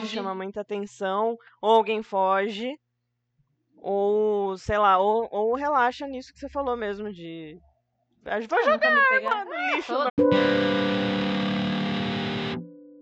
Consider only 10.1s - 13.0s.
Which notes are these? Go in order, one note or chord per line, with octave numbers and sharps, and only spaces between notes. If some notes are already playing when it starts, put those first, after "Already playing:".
D4 B4 C5
G3 A#3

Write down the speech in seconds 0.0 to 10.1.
que chama muita atenção, ou alguém foge, ou, sei lá, ou, ou relaxa nisso que você falou mesmo, de... A gente vai jogar pegar. no lixo foda-se.